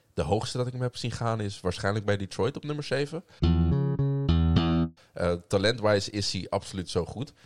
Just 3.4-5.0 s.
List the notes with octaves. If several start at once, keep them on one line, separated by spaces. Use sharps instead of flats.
E2 F3
C#3
C#3
E2
E2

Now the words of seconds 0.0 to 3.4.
de hoogste dat ik hem heb zien gaan is waarschijnlijk bij Detroit op nummer 7.